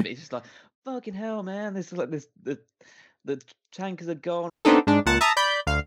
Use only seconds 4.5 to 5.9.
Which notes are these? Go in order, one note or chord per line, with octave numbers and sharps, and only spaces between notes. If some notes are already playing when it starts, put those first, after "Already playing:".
B3 C4 D4 D#4 A4
G#2 D4
C#2 A#2 F#5 A5
E5 A5 A#5 D#6
D5 B5 G6
D2 F5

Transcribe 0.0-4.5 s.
But it's just like fucking hell, man. This is like this the the tankers are gone.